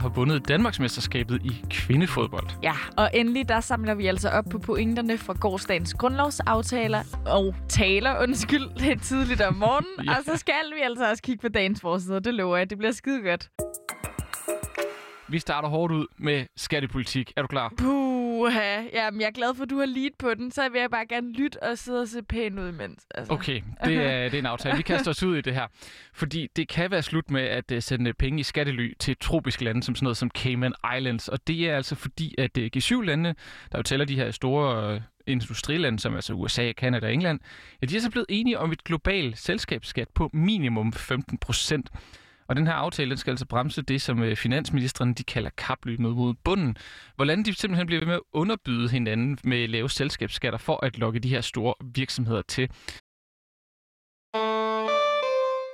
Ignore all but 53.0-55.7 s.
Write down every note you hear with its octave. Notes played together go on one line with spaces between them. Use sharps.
A3
D5
C5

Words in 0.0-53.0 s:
har vundet Danmarksmesterskabet i kvindefodbold. Ja, og endelig der samler vi altså op på pointerne fra gårdsdagens grundlovsaftaler og taler, undskyld, er tidligt om morgenen. ja. Og så skal vi altså også kigge på dagens forsider, det lover jeg, det bliver skide godt. Vi starter hårdt ud med skattepolitik. Er du klar? Puha. Jamen, jeg er glad for, at du har lead på den. Så vil jeg bare gerne lytte og sidde og se pæn ud imens. Altså. Okay, det er, det er en aftale. Vi kaster os ud i det her. Fordi det kan være slut med at uh, sende penge i skattely til tropiske lande, som sådan noget som Cayman Islands. Og det er altså fordi, at uh, G7-landene, der jo tæller de her store uh, industrilande, som altså USA, Kanada og England, ja, de er så blevet enige om et globalt selskabsskat på minimum 15 procent. Og den her aftale, den skal altså bremse det, som øh, finansministeren de kalder kapløbet mod bunden. Hvordan de simpelthen bliver ved med at underbyde hinanden med lave selskabsskatter for at lokke de her store virksomheder til.